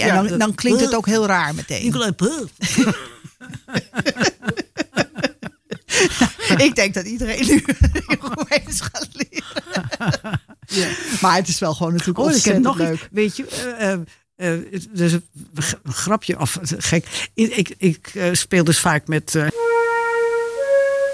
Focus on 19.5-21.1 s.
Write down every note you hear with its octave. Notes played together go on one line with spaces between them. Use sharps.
A#4
C#5